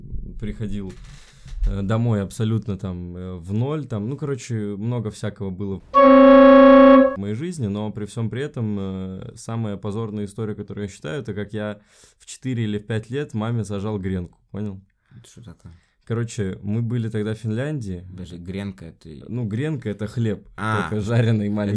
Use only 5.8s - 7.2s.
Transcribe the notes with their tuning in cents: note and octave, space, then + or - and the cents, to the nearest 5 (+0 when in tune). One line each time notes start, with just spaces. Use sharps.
C4 +5 C#5 +0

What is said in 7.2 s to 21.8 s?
моей жизни, но при всем при этом э, самая позорная история, которую я считаю, это как я в 4 или в 5 лет маме зажал гренку, понял? Это что такое? Короче, мы были тогда в Финляндии, Даже гренка это... ну, гренка это хлеб, А. только жареный Я маленький.